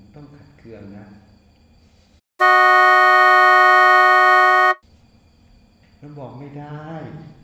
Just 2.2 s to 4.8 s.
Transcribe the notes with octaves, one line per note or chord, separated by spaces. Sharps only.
F#4 D#5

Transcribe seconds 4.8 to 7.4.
เราบอกไม่ได้